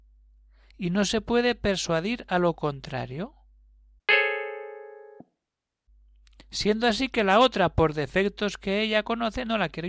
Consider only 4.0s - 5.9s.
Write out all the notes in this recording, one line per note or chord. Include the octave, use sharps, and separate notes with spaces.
G#4 A4 C5 C#5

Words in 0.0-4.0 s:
y no se puede persuadir a lo contrario